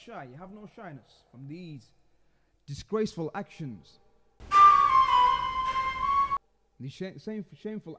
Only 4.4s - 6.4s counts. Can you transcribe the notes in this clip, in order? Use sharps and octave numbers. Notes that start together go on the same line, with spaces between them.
D6
C#6
C6
B5
C6
C6
C#6